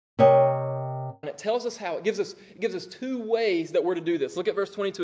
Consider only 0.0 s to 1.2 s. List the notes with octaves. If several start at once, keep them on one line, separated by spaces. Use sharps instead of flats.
C3 A#4 C#5 D#5 G5